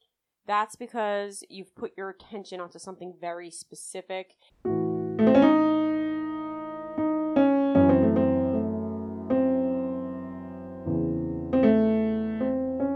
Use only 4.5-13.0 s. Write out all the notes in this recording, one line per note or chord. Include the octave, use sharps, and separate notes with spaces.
A2 E3 F#4
A3
C4
C#4
D#4
D#4
C#4
F#2 E3 C#4
C4
A3
C4
A3
C4
E2 C#3 E3
C4
A3
C4
C#4